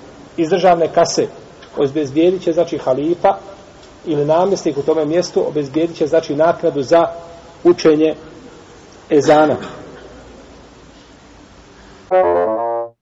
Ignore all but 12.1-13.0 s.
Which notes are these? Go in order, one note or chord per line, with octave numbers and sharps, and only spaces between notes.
F#3
F2
F2
A2
A#2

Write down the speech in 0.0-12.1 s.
iz državne kase. Obezbijedit će, znači, halifa ili namjesnik u tome mjestu, obezbijedit će, znači, naknadu za učenje ezana.